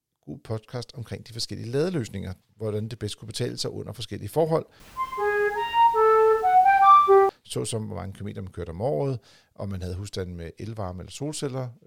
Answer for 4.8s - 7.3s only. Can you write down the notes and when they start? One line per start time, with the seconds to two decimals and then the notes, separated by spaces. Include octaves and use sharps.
4.96 C6
5.19 G#4
5.56 A#5
5.93 A4
6.42 F#5
6.63 G5
6.82 D6
7.07 G4